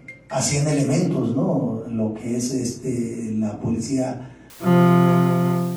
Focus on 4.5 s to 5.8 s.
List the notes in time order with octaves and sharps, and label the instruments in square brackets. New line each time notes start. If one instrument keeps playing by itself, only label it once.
[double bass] C3 F3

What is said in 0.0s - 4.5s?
a 100 elementos, ¿no? lo que es este, la Policía